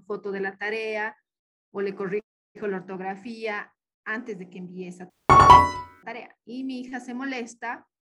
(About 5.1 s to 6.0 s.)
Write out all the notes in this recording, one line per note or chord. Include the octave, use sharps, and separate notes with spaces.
C#6
C#6
B5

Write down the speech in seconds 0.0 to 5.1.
foto de la tarea o le corrijo la ortografía antes de que envíe esa